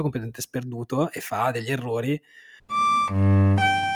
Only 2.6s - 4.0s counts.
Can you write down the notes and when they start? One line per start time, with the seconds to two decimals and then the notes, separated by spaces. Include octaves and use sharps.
2.72 D6
3.12 G2
3.61 G5